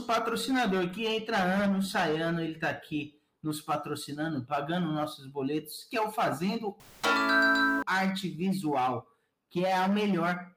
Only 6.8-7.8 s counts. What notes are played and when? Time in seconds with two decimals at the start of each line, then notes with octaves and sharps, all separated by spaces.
7.04 A3 C#4 E4
7.16 D6 F6
7.29 E6 G6
7.42 E6 G6
7.55 E6 G6